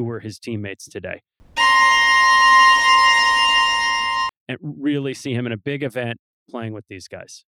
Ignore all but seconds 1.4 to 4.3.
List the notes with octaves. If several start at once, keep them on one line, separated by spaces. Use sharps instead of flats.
A#5 C6